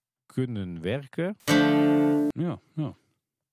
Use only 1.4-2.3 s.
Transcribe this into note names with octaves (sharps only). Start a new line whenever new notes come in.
D3 F3 A3